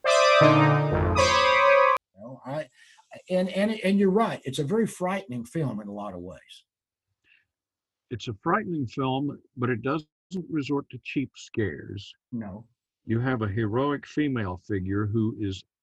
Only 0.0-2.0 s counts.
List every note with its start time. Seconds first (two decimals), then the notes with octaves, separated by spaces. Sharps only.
0.04 C5 D5 E5 D6 D#6
0.41 A#2 D3 D#4
0.91 G#1 F2
1.15 C5 C#5 B5 D6 D#6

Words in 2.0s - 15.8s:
you know, i and and and you're right it's a very frightening film in a lot of ways It's a frightening film, but it doesn't resort to cheap scares. no You have a heroic female figure who is